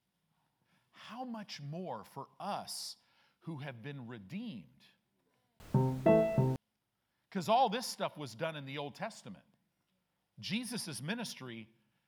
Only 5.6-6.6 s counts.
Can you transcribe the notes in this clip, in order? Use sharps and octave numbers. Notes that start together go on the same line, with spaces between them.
C3
E3 A3 E5
C3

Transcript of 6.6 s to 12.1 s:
Because all this stuff was done in the Old Testament. Jesus' ministry,